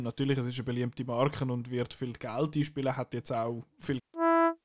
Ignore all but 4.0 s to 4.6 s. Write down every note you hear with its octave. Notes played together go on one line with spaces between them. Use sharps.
E4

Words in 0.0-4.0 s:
Natürlich, es ist eine beliebte Marke und wird viel Geld einspielen, hat jetzt auch viel